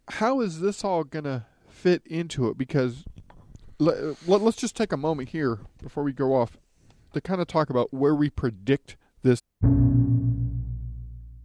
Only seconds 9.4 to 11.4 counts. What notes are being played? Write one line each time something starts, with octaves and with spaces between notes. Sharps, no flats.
A#1 B2 C#4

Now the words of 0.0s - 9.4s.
how is this all gonna fit into it because let, us just take a moment here before we go off to kind of talk about where we predict this